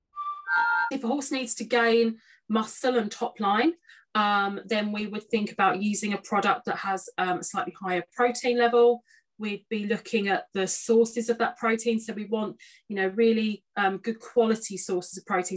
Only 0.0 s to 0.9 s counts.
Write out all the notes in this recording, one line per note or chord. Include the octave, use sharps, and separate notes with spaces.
D6
A5 A#5 F6 G6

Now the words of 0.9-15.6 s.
if a horse needs to gain muscle and top line, um, then we would think about using a product that has um, a slightly higher protein level, we'd be looking at the sources of that protein. So we want, you know, really um, good quality sources of protein.